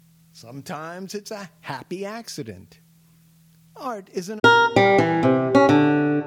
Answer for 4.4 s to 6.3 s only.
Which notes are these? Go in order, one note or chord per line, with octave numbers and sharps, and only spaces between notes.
A#4
G3
E3
C3
C#4
D3